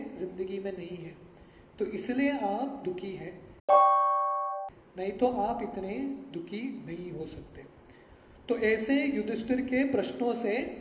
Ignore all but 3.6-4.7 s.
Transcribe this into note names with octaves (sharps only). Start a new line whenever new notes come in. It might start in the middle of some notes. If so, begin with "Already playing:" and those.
D5 G5 C#6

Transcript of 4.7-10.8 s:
नहीं तो आप इतने दुखी नहीं हो सकते। तो ऐसे युधिष्ठिर के प्रश्नों से